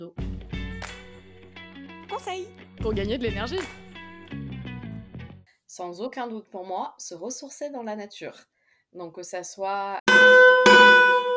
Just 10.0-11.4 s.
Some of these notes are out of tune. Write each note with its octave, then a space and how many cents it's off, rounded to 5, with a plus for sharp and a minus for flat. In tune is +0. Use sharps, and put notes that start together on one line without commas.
B4 +40
B4 +5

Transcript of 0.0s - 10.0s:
d'eau. Conseil pour gagner de l'énergie. Sans aucun doute pour moi, se ressourcer dans la nature. Donc que ça soit